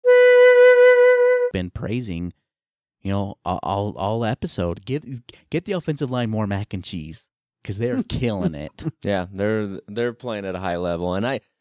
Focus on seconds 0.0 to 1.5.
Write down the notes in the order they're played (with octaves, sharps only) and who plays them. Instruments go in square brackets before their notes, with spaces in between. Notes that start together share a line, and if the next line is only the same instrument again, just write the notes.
[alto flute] B4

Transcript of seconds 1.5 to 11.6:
been praising, you know, all all, all episode. Get get the offensive line more mac and cheese because they're killing it. Yeah, they're they're playing at a high level, and I